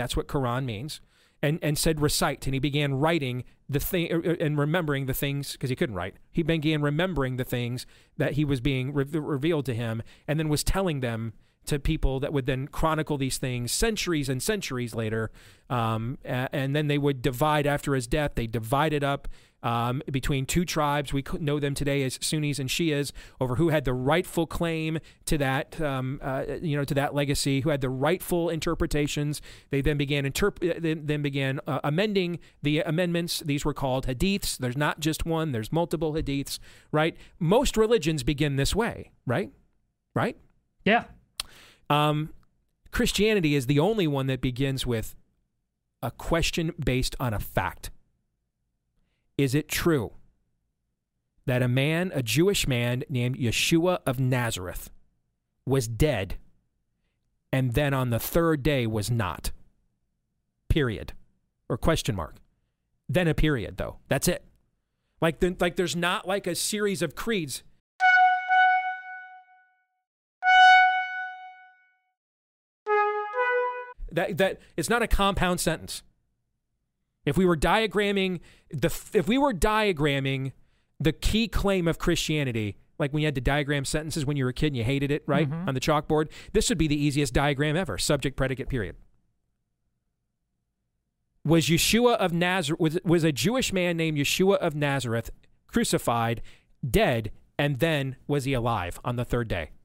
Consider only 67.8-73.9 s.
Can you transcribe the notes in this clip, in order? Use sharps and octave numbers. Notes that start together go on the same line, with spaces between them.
F#5
F#5
F#5
G#4
B4